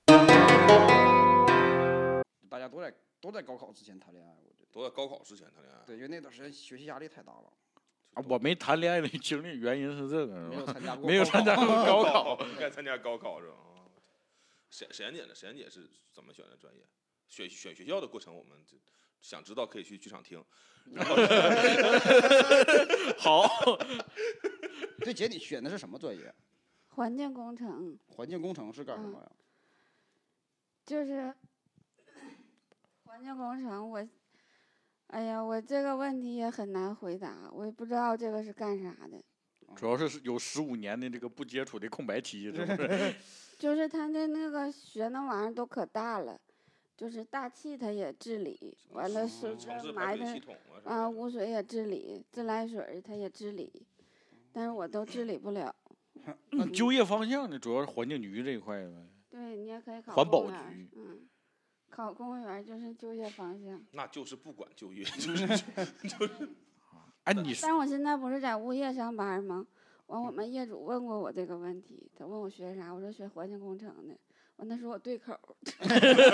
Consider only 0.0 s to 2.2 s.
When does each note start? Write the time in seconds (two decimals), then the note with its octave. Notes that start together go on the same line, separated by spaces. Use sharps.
0.08 D#3 D#4
0.28 F3 B3
0.33 G2
0.48 B3
0.68 G#3
0.88 B3
1.47 F2 C3 F3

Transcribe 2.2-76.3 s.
大家都在都在高考之前谈恋爱，我觉得。都在高考之前谈恋爱。对，因为那段时间学习压力太大了。啊，我没谈恋爱的经历，原因是这个，没有参加过，没有参加过高考，应该参加高考是吧？啊，沈沈岩姐呢？沈岩姐是怎么选的专业？选选学校的过程，我们想知道可以去剧场听。好，对，姐，你选的是什么专业？环境工程。环境工程是干什么呀？就是环境工程，我，哎呀，我这个问题也很难回答，我也不知道这个是干啥的。主要是有十五年的这个不接触的空白期，是不是？就是他的那个学那玩意儿都可大了。就是大气它也治理，完了是埋汰啊污水也治理，自来水它也治理，但是我都治理不了。那就业方向呢？主要是环境局这一块呗。对你也可以考环保局，嗯，考公务员就是就业方向。那就是不管就业， 就是就 是。哎，你但是我现在不是在物业上班吗？完，我们业主问过我这个问题，他问我学啥，我说学环境工程的。我那时候我对口